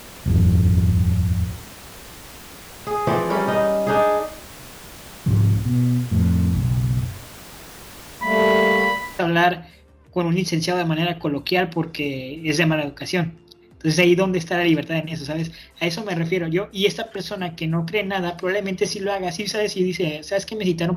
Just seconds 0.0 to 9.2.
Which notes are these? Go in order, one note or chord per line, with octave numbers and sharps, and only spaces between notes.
D#1 G#1 F2
G#4
E3 F3 C4 D5
G3 C#4 E4 A#4
D#4 D#5
D4 D#4 G#4
C2 G#2 C3 F3
B2
F2 A2
F#1 B1
G3 A3 A#3 B5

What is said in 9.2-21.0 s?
hablar con un licenciado de manera coloquial porque es de mala educación. Entonces ahí dónde está la libertad en eso, ¿sabes? A eso me refiero yo. Y esta persona que no cree nada, probablemente sí lo haga, sí, ¿sabes? Y dice, ¿sabes que me citaron